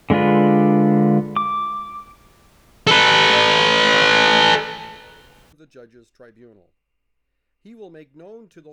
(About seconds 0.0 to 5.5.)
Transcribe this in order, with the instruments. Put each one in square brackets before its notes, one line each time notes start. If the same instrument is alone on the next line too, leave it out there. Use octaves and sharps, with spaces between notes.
[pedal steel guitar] D3 G#3 D4 F4 B4
D6
[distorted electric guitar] A4 B4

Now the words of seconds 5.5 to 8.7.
the judge's tribunal. He will make known to the